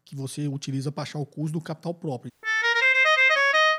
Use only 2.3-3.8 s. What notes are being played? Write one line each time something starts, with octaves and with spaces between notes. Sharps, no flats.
A4
A#4
A#4
C5
C5
D#5
C5
D#5
C#5
D#5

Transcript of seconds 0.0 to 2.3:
que você utiliza para achar o custo do capital próprio.